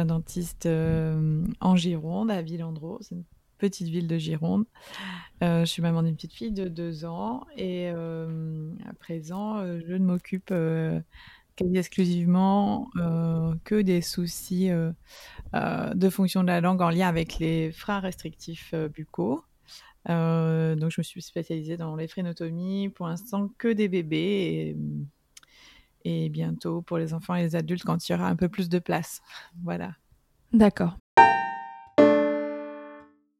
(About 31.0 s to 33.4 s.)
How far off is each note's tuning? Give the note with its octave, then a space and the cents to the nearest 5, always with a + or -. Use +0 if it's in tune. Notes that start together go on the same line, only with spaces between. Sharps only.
G5 +0 A#5 -35
A3 -25 D4 +0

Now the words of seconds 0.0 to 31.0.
dentiste en Gironde, à Villandreau. C'est une petite ville de Gironde. je suis maman d'une petite fille de deux ans et à présent, je ne m'occupe quasi exclusivement que des soucis de fonction de la langue en lien avec les freins restrictifs buccaux. Euh, donc je me suis spécialisée dans les phrénotomies, pour l'instant que des bébés et, bientôt pour les enfants et les adultes quand il y aura un peu plus de place. Voilà. D'accord,